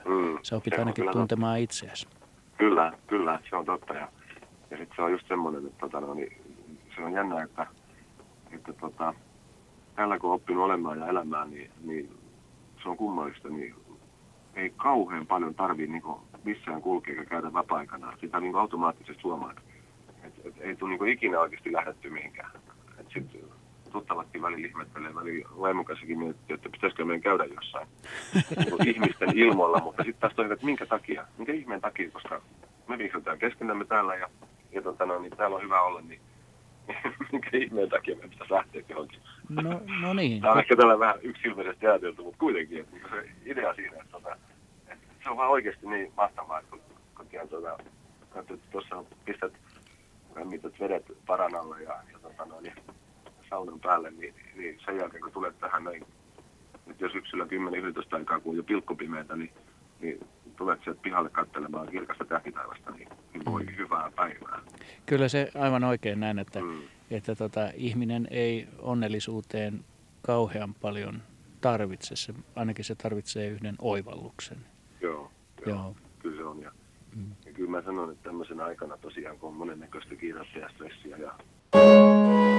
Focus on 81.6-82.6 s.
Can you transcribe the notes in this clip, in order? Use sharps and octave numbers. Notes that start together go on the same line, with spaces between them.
G#3 C#5
B4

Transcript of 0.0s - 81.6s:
Mm, Sä opit ainakin tuntemaan totta. itseäsi. Kyllä, kyllä, se on totta. Ja, ja sitten se on just semmoinen, että tota, no, niin, se on jännä, että, että tota, tällä kun on oppinut olemaan ja elämään, niin, niin se on kummallista, niin ei kauhean paljon tarvii niin missään kulkea ja käydä vapaa-aikana. Sitä niin automaattisesti huomaa, Et, et ei tule niin ikinä oikeasti lähdetty mihinkään. Et sit tuttavatkin välillä ihmettelee, välillä vaimon kanssakin miettii, että pitäisikö meidän käydä jossain niin ihmisten ilmoilla, mutta sitten taas toivat, että minkä takia, minkä ihmeen takia, koska me viihdytään keskenämme täällä ja, ja tota, no, niin täällä on hyvä olla, niin minkä ihmeen takia me pitäisi lähteä johonkin. No, no niin. Tämä on ehkä tällä vähän yksilmäisesti ajateltu, mutta kuitenkin, että niin se idea siinä, että, tota, että se on vaan oikeasti niin mahtavaa, että kun, kun tuota, että tuossa pistät lämmität vedet paranalle ja, ja tota, no, niin, saunan päälle, niin, niin sen jälkeen kun tulet tähän näin, nyt jos yksilö 10-11 aikaa, kun on jo pilkkopimeitä, niin, niin tulet sieltä pihalle katselemaan kirkasta tähtitaivasta, niin, niin voi mm. hyvää päivää. Kyllä se aivan oikein näin, että, mm. että tota, ihminen ei onnellisuuteen kauhean paljon tarvitse. Se, ainakin se tarvitsee yhden oivalluksen. Joo, joo, joo. kyllä se on. Ja, mm. ja kyllä mä sanon, että tämmöisen aikana tosiaan, kun on monennäköistä kiirettä ja stressiä ja,